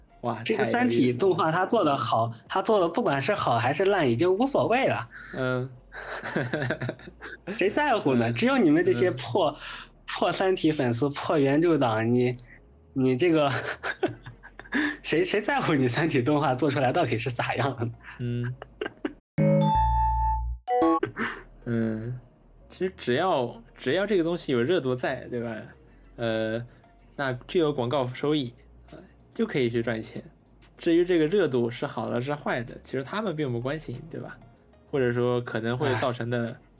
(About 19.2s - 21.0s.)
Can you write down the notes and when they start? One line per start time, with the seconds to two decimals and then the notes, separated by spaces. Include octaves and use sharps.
19.38 D#3 G#3 C#5
19.61 A5
19.75 A#1
20.68 B4 F#5
20.82 E4 G#5 C#6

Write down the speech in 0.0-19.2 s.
哇，这个《三体》动画它做的好，它做的不管是好还是烂，已经无所谓了。嗯，谁在乎呢？只有你们这些破破《三体》粉丝、破原著党，你你这个。谁谁在乎你三体动画做出来到底是咋样的？嗯